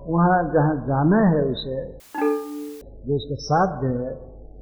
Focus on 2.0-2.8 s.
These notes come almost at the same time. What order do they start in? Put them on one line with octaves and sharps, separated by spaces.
D#4 D4 A4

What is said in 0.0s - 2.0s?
वहाँ जहाँ जाना है उसे,